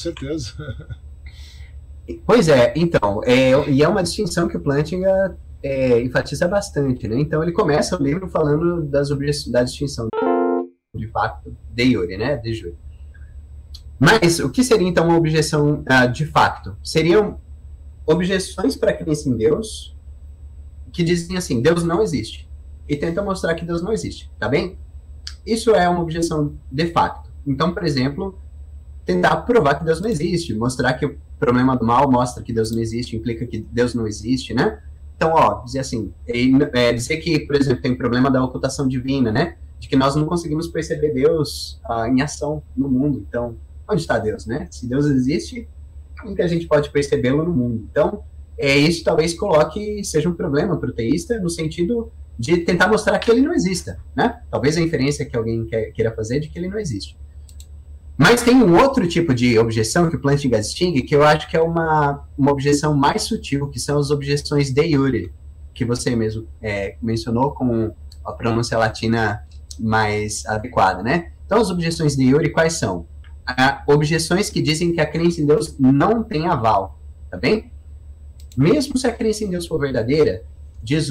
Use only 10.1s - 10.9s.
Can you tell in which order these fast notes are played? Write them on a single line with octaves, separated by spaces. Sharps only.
A4 A#4 C4 F4